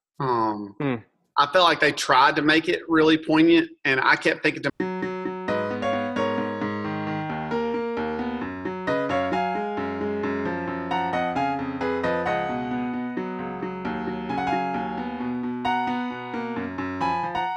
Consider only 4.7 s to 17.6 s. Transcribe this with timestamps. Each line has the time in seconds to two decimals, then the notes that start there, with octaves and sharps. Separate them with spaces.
4.80 F#3
5.02 F#3
5.25 F#3
5.48 G#2 B4 D#5
5.71 B3
5.82 C#5 F5
5.93 B3
6.16 G#2 A#4 C#5
6.38 G#2
6.62 G#2
6.84 D#3
7.07 D#3
7.30 D#2
7.51 A#3 A#4
7.74 A#3
7.97 D#2
8.19 B3
8.41 F#2
8.65 F#3
8.87 C#3 B4 D#5
9.09 F#2 C#5 F5
9.32 F#3 F5 G#5
9.55 G#3
9.77 F#2
10.01 G#3
10.23 F#2
10.45 F3
10.67 F#2
10.91 F3 F#5 A#5
11.13 F2 D#5 F#5
11.35 C#3 F5 G#5
11.59 F2
11.81 F2 G#4 B4
12.03 F3 B4 D#5
12.26 C#2 D#5 F#5
12.49 B2
12.71 B3
12.93 B3
13.17 F#3
13.39 C#2
13.62 F#3
13.85 D#2
14.07 F#3
14.29 C#3 G#5
14.38 F#5
14.47 F5 G#5
14.52 F#3
14.74 D#2
14.98 B3
15.20 B2
15.43 B2
15.65 B3 F#5 A#5
15.87 B3
16.10 B2
16.34 A#3
16.56 F#2
16.78 F#2
17.01 F3 G#5 B5
17.23 F3
17.35 F#5 A#5